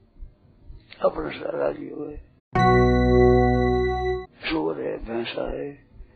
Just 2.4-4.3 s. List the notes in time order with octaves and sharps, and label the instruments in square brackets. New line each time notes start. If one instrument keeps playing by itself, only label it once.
[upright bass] B1 [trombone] B2 [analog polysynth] F#4 B6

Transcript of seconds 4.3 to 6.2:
शोर है, भैंसा है,